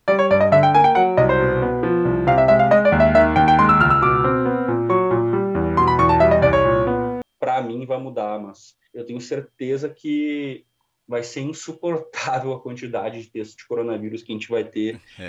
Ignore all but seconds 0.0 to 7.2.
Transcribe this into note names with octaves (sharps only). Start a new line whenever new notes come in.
G3 D5
C#5
G2 D5
D#5
D3 E5
G5
A#3 G#5
G5
F#3 F#5
C2 D#5
C5
B2
B3
F3
C2
C3 F5
E5
G#3 E5
F5
G#3 D#5
D5
D#2
E5
D#3 E5
D#2 G5
G5
G#3 C6
E6
C#2 F6
E6
B2 D6
C4
B3
A#2
F#3 C#6
A#2
G3
E2
B2 C6
B5
E2 C#6
A5
G3 E5
D#5
C2 D5
C#5
A#2
B3